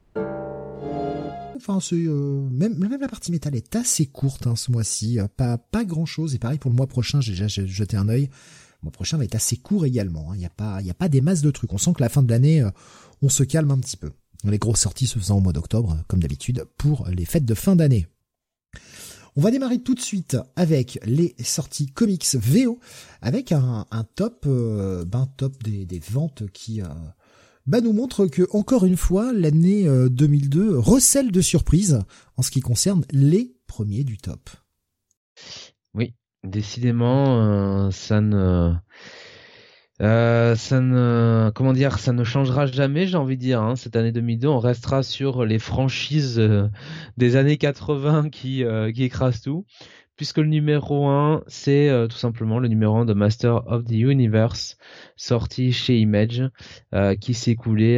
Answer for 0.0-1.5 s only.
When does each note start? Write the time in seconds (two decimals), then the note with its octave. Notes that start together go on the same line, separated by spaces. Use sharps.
0.15 C#2 G3 E4 A4 D5 F6
0.78 E2 D3 G#4 F5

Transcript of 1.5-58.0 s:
enfin, euh, même, la partie métal est assez courte hein, ce mois-ci. Euh, pas pas grand chose. Et pareil pour le mois prochain, j'ai déjà jeté un œil. Le mois prochain va être assez court également. Il hein. n'y a pas il a pas des masses de trucs. On sent que la fin de l'année, on se calme un petit peu. Les grosses sorties se faisant au mois d'octobre, comme d'habitude, pour les fêtes de fin d'année. On va démarrer tout de suite avec les sorties comics VO, avec un, top, ben top des, des ventes qui bah, nous montre que encore une fois l'année 2002 euh, recèle de surprises en ce qui concerne les premiers du top. Oui, décidément, euh, ça ne, euh, ça ne, changera jamais, j'ai envie de dire. Hein. Cette année 2002, on restera sur les franchises des années 80 qui, qui écrasent tout puisque le numéro 1, c'est euh, tout simplement le numéro 1 de Master of the Universe, sorti chez Image, euh, qui s'est écoulé